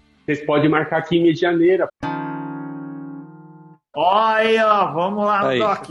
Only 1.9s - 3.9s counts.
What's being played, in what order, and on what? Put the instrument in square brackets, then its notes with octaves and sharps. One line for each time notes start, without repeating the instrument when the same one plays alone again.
[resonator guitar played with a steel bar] D#3 F3 [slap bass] C#4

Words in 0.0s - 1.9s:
vocês podem marcar aqui em Medianeira.